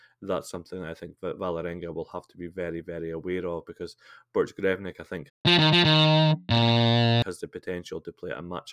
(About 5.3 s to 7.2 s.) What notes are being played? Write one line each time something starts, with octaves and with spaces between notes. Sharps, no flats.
F3
D#3
F3
D#3
A#2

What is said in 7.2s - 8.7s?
has the potential to play at a much